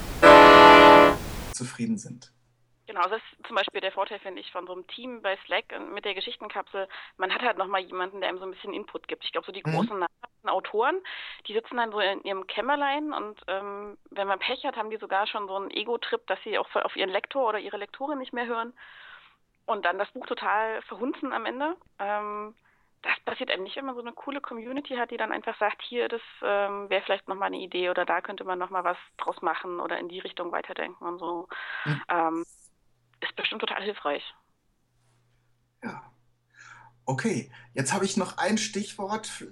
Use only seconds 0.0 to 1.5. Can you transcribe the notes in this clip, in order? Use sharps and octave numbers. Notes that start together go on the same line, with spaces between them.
E3 F3 G#3 D4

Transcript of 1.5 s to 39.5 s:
zufrieden sind. Genau, das ist zum Beispiel der Vorteil, finde ich, von so einem Team bei Slack und mit der Geschichtenkapsel. Man hat halt nochmal jemanden, der einem so ein bisschen Input gibt. Ich glaube, so die mhm. großen Autoren, die sitzen dann so in ihrem Kämmerlein und ähm, wenn man Pech hat, haben die sogar schon so einen Ego-Trip, dass sie auch auf ihren Lektor oder ihre Lektorin nicht mehr hören und dann das Buch total verhunzen am Ende. Ähm, das passiert einem nicht, wenn man so eine coole Community hat, die dann einfach sagt, hier, das ähm, wäre vielleicht nochmal eine Idee oder da könnte man nochmal was draus machen oder in die Richtung weiterdenken und so. Mhm. Ähm, ist bestimmt total hilfreich. Ja. Okay, jetzt habe ich noch ein Stichwort.